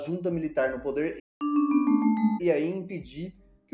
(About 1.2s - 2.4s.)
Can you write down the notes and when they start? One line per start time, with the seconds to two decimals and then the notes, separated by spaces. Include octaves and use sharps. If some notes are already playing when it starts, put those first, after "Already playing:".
1.41 D4
1.56 C#4
1.71 B3
1.87 A3
2.02 A3
2.17 G#3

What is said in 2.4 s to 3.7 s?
e aí impedir que